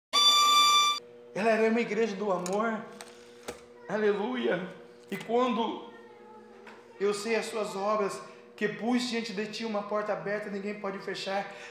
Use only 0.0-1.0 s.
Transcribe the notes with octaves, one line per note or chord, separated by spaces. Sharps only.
D6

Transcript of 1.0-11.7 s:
ela era uma igreja do amor. Aleluia. E quando eu sei as suas obras, que pus diante de ti uma porta aberta, ninguém pode fechar,